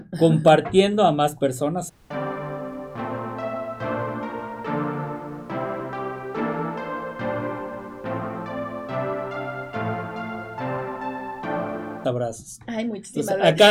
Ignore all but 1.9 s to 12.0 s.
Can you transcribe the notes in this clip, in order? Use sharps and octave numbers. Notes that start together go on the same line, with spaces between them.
D3 G3 C4 D5
A#2 A3 C4
E5
A#2 A3 D4 C5
A#4
D3 F3 A#3 D4 A4
C3 G3 C4 E4
G4
E3 A#3 D4 A4
C5
A#2 G3 D4 C5
A2 F3 A3 C4
D5
C3 G3 D4 E5
F5
A2 F3 A3 F5
F5
C3 G3 C4 A5
A5
A2 F3 A3 D4 G5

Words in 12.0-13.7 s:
Abrazos. Ay, muchísimas gracias.